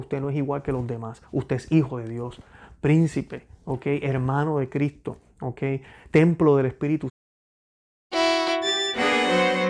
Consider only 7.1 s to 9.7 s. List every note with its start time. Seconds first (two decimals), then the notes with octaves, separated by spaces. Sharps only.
8.13 E4 F#4
8.63 G4 A6
8.96 A#3 B3 D4 G#4 F#5
9.27 F#3 C5